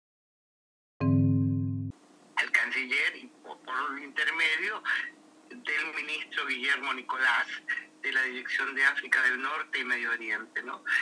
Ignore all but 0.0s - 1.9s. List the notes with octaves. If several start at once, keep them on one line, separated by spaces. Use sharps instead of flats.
G#2 D3 E3 C4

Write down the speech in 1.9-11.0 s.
al canciller y por, por intermedio del ministro Guillermo Nicolás de la Dirección de África del Norte y Medio Oriente, ¿no?